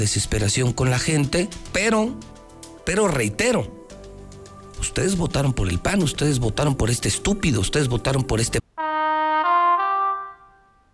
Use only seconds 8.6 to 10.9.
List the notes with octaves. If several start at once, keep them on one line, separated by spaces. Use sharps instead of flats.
D#4
F4
G4